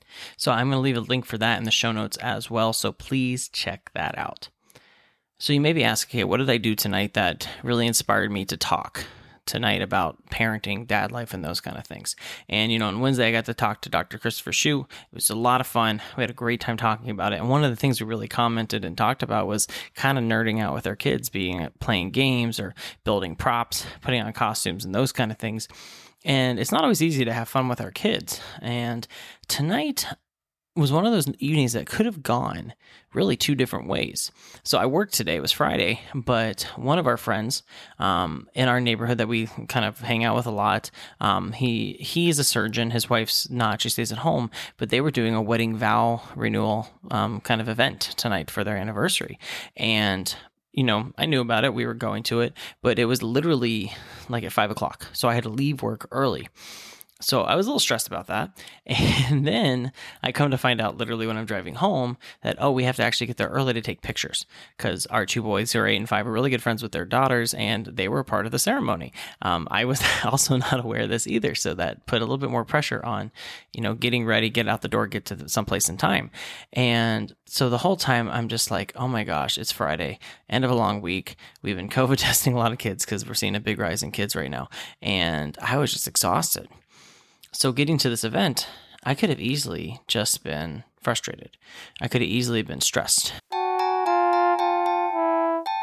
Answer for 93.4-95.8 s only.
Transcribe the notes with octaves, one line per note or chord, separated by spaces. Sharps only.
F#4 G5 A5
G#5 A#5
F4 G#5 A#5
G#5 A#5
F4 G5 A5
G5 A5
E4
G5 A5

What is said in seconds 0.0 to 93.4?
So I'm going to leave a link for that in the show notes as well. So please check that out. So you may be asking, okay, what did I do tonight that really inspired me to talk tonight about parenting, dad life, and those kind of things? And, you know, on Wednesday, I got to talk to Dr. Christopher Shu. It was a lot of fun. We had a great time talking about it. And one of the things we really commented and talked about was kind of nerding out with our kids, being playing games or building props, putting on costumes, and those kind of things. And it's not always easy to have fun with our kids. And tonight was one of those evenings that could have gone really two different ways. So I worked today, it was Friday, but one of our friends um, in our neighborhood that we kind of hang out with a lot, um, he he's a surgeon. His wife's not; she stays at home. But they were doing a wedding vow renewal um, kind of event tonight for their anniversary, and you know, I knew about it. We were going to it, but it was literally like at five o'clock. So I had to leave work early. So I was a little stressed about that. And then I come to find out literally when I'm driving home that, oh, we have to actually get there early to take pictures because our two boys who are eight and five are really good friends with their daughters and they were part of the ceremony. Um, I was also not aware of this either. So that put a little bit more pressure on, you know, getting ready, get out the door, get to someplace in time. And so the whole time I'm just like, oh my gosh, it's Friday, end of a long week. We've been COVID testing a lot of kids because we're seeing a big rise in kids right now. And I was just exhausted. So getting to this event, I could have easily just been frustrated. I could have easily been stressed.